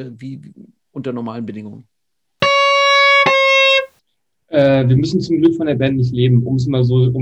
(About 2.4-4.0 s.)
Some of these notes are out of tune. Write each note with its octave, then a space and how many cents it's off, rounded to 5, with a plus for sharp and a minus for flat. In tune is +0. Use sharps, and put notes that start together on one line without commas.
C#5 +15
C#5 -45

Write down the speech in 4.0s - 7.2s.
Äh, wir müssen zum Glück von der Band nicht leben, um es mal so, um